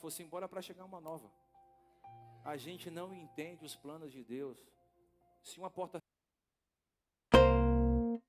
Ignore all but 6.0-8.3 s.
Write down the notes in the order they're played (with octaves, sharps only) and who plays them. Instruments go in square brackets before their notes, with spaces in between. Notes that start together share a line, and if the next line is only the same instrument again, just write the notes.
[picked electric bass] C2 [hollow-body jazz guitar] A#3 C5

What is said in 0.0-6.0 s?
fosse embora para chegar uma nova. A gente não entende os planos de Deus. Se uma porta